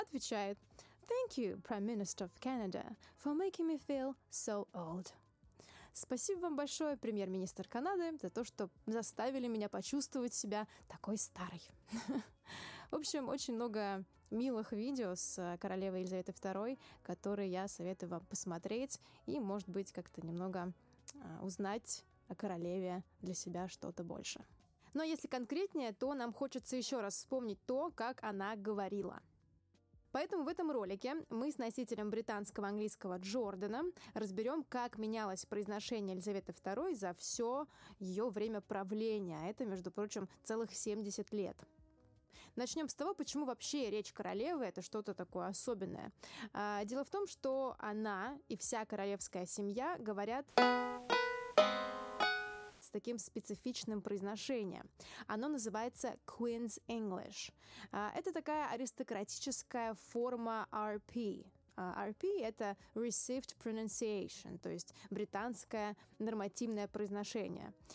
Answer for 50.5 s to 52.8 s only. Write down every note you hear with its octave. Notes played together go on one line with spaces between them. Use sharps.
B3 G#4 B4
A#4 B4
G#3 B3 C4 D#5
G#4 F#5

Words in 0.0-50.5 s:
отвечает «Thank you, Prime Minister of Canada, for making me feel so old». Спасибо вам большое, премьер-министр Канады, за то, что заставили меня почувствовать себя такой старой. В общем, очень много милых видео с королевой Елизаветой II, которые я советую вам посмотреть и, может быть, как-то немного а, узнать о королеве для себя что-то больше. Но если конкретнее, то нам хочется еще раз вспомнить то, как она говорила– Поэтому в этом ролике мы с носителем британского английского Джордана разберем, как менялось произношение Елизаветы II за все ее время правления. А это, между прочим, целых 70 лет. Начнем с того, почему вообще речь королевы это что-то такое особенное. А, дело в том, что она и вся королевская семья говорят